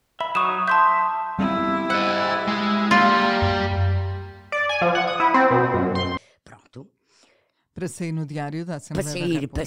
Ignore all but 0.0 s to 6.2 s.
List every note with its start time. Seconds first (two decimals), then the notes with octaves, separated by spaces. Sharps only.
0.20 E5 B5
0.35 F#3 D#4 C#6 D#6 E7
0.68 E5 A5 C6 G6
1.39 G3 B3 C4 E4 G4
1.90 C5 D#5 F#5
2.47 G#3
2.91 G3 A#3 F4 A#5
3.42 F#2
4.52 D5
4.69 G#5
4.82 F3
4.95 F#5
5.07 D#6
5.20 E4
5.34 C4
5.51 B2
5.74 F#2
5.95 C6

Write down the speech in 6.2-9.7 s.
pronto. Para sair no diário da Assembleia para sair, da República?